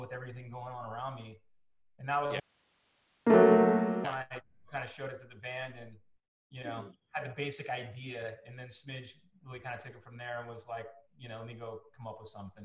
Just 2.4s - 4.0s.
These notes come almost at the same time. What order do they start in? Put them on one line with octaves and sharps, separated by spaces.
A#3 A3 F#3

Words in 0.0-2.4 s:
with everything going on around me. And that was yeah.